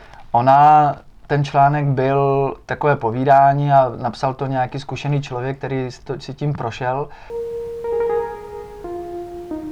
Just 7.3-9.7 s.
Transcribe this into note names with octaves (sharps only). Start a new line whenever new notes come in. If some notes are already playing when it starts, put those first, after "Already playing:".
Already playing: A#4
A#4
G#4
A#4
G#4
F4
D#4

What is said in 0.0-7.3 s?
ona ten článek byl takové povídání a napsal to nějaký zkušený člověk, který si tím prošel